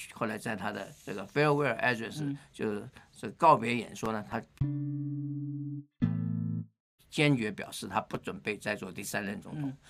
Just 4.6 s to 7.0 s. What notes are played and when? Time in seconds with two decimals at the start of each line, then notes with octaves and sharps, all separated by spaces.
4.61 C#3 D4
6.02 A2 E3 A3 B3